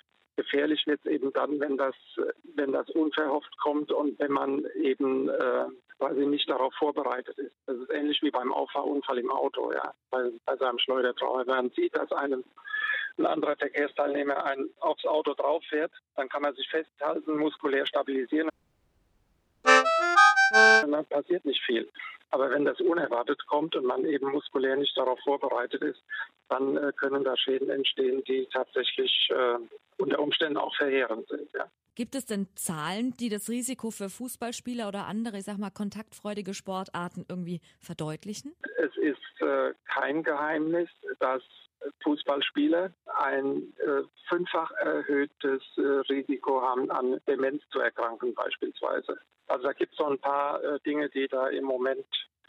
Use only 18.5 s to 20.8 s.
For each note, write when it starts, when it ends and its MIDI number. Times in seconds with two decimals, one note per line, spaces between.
19.67 19.78 60
19.67 19.78 69
19.67 19.78 74
19.84 20.00 76
20.01 20.12 65
20.16 20.29 79
20.16 20.29 80
20.16 20.29 87
20.36 20.47 79
20.53 20.78 57
20.53 20.78 79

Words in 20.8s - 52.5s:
und dann passiert nicht viel. Aber wenn das unerwartet kommt und man eben muskulär nicht darauf vorbereitet ist, dann äh, können da Schäden entstehen, die tatsächlich äh, unter Umständen auch verheerend sind. Ja. Gibt es denn Zahlen, die das Risiko für Fußballspieler oder andere, ich sag mal, kontaktfreudige Sportarten irgendwie verdeutlichen? Es ist äh, kein Geheimnis, dass Fußballspieler ein äh, fünffach erhöhtes äh, Risiko haben, an Demenz zu erkranken beispielsweise. Also da gibt es so ein paar äh, Dinge, die da im Moment